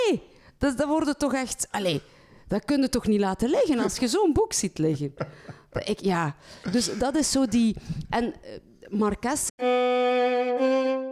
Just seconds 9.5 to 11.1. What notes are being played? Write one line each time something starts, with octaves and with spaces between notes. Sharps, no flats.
B3
C4